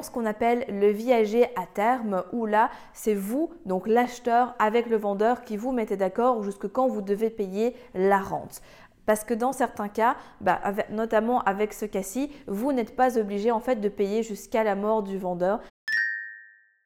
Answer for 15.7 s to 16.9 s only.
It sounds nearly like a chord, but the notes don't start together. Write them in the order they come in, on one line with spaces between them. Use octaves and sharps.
A6 A#6 G6